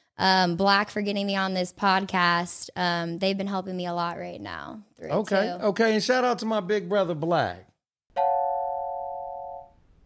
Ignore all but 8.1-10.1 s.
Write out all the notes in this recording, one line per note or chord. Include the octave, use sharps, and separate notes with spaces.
C#5 F5 F#5 A5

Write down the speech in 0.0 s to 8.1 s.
Um, Black for getting me on this podcast. Um, they've been helping me a lot right now. Okay, okay. And shout out to my big brother Black.